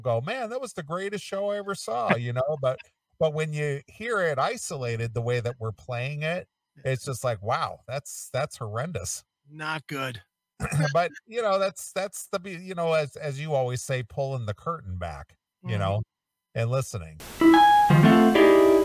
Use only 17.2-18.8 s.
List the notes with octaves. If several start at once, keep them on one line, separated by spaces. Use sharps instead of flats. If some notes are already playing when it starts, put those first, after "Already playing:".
E4
G#5
D#3 F3
A3 C4 F4 A4 E5 F#5
D#4 E4 G4 G#4 D5